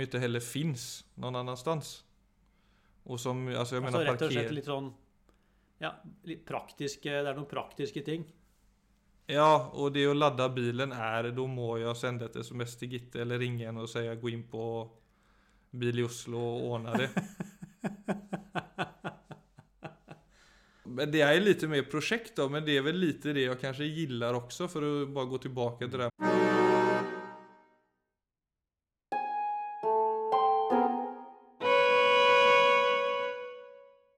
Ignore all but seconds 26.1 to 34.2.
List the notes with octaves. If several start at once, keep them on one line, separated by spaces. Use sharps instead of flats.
B2 F#3 G3 D#4 G4 A4
G#5
A3
G5 C6
B3 C4 G#4 A#4
B4 C#5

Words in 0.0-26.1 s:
jo ikke heller fins noen annenstans. Og som altså, jeg Altså mener rett og slett litt sånn Ja, litt praktiske Det er noen praktiske ting. Ja, og det å ladde bilen er Da må jeg sende et SMS til Gitte eller ringe henne og si gå inn på Bil i Oslo og ordne det. Men det er litt mer prosjekt da, men det er vel litt det jeg kanskje gillar også, for å bare gå tilbake til det